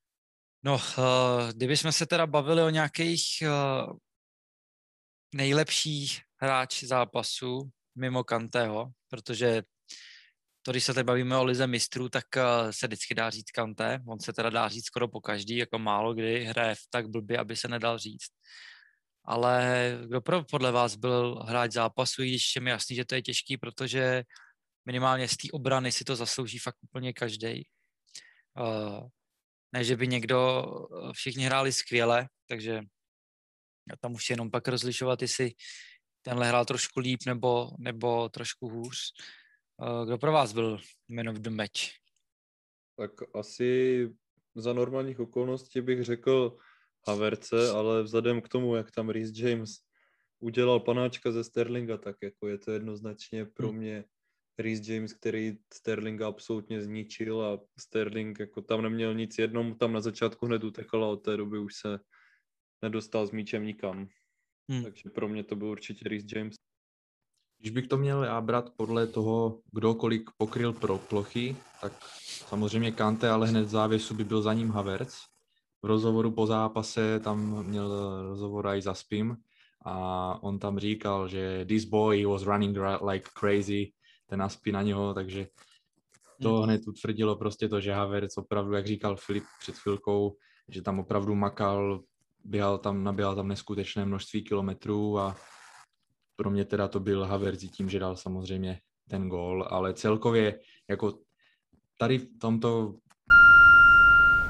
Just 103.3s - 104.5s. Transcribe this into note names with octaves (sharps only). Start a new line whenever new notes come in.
F6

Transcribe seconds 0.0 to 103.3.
No, uh, kdybychom se teda bavili o nějakých uh, nejlepších hráč zápasu mimo Kanteho, protože to, když se tady bavíme o lize mistrů, tak uh, se vždycky dá říct Kante. On se teda dá říct skoro po každý, jako málo kdy hraje tak blbě, aby se nedal říct ale kdo pro, podle vás byl hráč zápasu, i když je mi jasný, že to je těžký, protože minimálně z té obrany si to zaslouží fakt úplně každý. Uh, ne, že by někdo, všichni hráli skvěle, takže tam už jenom pak rozlišovat, jestli tenhle hrál trošku líp nebo, nebo trošku hůř. Uh, kdo pro vás byl man of the match? Tak asi za normálních okolností bych řekl Haverce, ale vzhledem k tomu, jak tam Rhys James udělal panáčka ze Sterlinga, tak jako je to jednoznačně pro hmm. mě Rhys James, který Sterlinga absolutně zničil a Sterling jako tam neměl nic, jednou tam na začátku hned utekl a od té doby už se nedostal s míčem nikam. Hmm. Takže pro mě to byl určitě Rhys James. Když bych to měl já brát podle toho, kdo kolik pokryl pro plochy, tak samozřejmě Kante, ale hned v závěsu by byl za ním Havertz. V rozhovoru po zápase tam měl rozhovor i za Spim a on tam říkal, že this boy was running like crazy, ten Aspi na něho, takže to hmm. hned utvrdilo prostě to, že Havertz opravdu, jak říkal Filip před chvilkou, že tam opravdu makal, běhal tam, naběhal tam neskutečné množství kilometrů a pro mě teda to byl Havertz tím, že dal samozřejmě ten gól, ale celkově jako tady v tomto